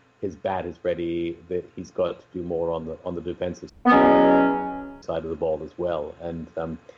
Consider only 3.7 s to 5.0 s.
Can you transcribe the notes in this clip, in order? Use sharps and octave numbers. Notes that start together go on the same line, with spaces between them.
B3
E2 B2 F#3 C#4